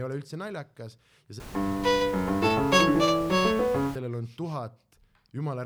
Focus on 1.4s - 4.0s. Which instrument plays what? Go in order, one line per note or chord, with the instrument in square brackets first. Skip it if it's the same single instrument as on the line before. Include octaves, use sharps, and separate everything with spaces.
[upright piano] G2
[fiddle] B4
[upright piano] F#2
G2
[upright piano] A2 [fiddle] A4
[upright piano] C#3
[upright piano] F#3 [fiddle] C#5
[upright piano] E3
D3
E3
[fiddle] D5
[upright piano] F#3 [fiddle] C#5
[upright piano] A3
B3
C#3